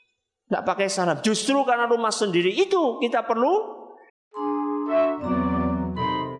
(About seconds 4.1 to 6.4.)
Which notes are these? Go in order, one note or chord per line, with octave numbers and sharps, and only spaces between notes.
D4 G#4 A#5 C6
F#4 A4 E5
E2 F#3 C4 D5 A#5
C3 D#4 A4 A#4 D5 B5 C6